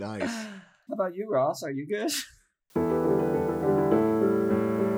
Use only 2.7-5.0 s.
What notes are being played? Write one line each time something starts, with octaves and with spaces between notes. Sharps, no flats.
E2 E4 A4
G4 B4
D3 G3 E4 A4
G4 B4
E2 E4 A4
E4 A4
D3 G3 D4 G4
E4
A2 E4 A4
G3
A2
G3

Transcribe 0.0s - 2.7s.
Nice. How about you, Ross? Are you good?